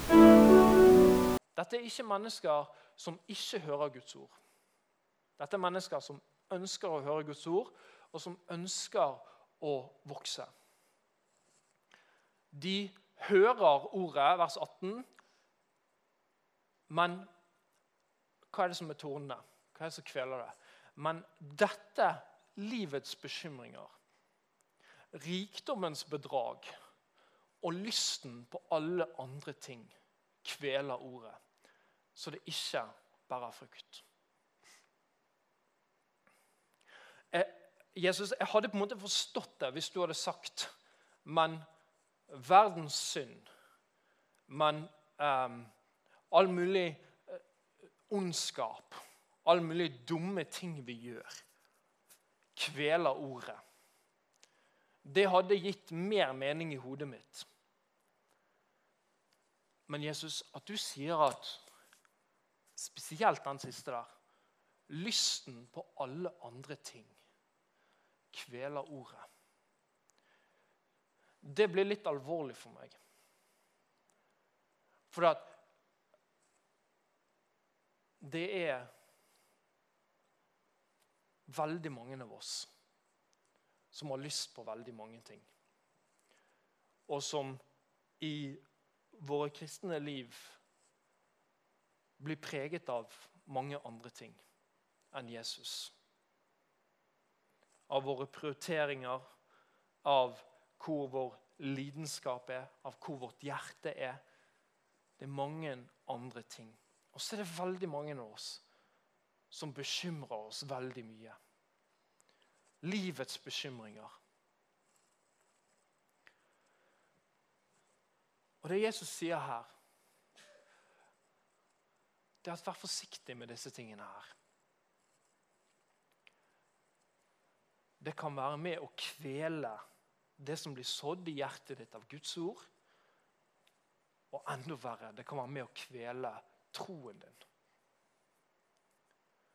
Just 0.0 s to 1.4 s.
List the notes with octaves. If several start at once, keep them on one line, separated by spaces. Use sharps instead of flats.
E3 A3 D4 E4
F#4
F#3 B3 D4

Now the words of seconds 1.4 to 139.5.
Dette er ikke mennesker som ikke hører Guds ord. Dette er mennesker som ønsker å høre Guds ord, og som ønsker å vokse. De hører ordet, vers 18. Men hva er det som er tornene? Hva er det som kveler det? Men dette, livets bekymringer, rikdommens bedrag og lysten på alle andre ting, kveler ordet, så det ikke bærer frukt. Jeg, Jesus, jeg hadde på en måte forstått det hvis du hadde sagt men verdens synd, men um, all mulig uh, ondskap, all mulig dumme ting vi gjør, kveler ordet. Det hadde gitt mer mening i hodet mitt. Men Jesus, at du sier at Spesielt den siste der. Lysten på alle andre ting kveler ordet det blir litt alvorlig for meg. For det er veldig mange av oss som har lyst på veldig mange ting. Og som i våre kristne liv blir preget av mange andre ting enn Jesus. Av våre prioriteringer, av hvor vår lidenskap er, av hvor vårt hjerte er. Det er mange andre ting. Og så er det veldig mange av oss som bekymrer oss veldig mye. Livets bekymringer. Og det Jesus sier her, det er at vær forsiktig med disse tingene her. Det kan være med å kvele det som blir sådd i hjertet ditt av Guds ord. Og enda verre, det kan være med å kvele troen din.